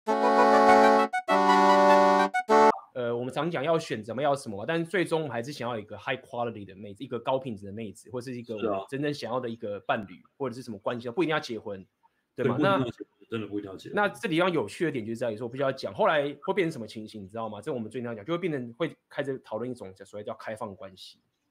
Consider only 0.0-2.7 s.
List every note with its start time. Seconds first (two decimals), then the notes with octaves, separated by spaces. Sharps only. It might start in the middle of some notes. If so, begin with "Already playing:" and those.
0.07 A3 C#4 F#4 A4
0.22 B4
0.38 B4
0.53 D5
0.68 F#5
0.83 G5
0.98 E5
1.13 F#5
1.28 G3 D4 F#4 E5
1.49 B5
1.69 B5
1.89 A5
2.19 G5
2.34 F#5
2.49 A3 D4 F#4 A4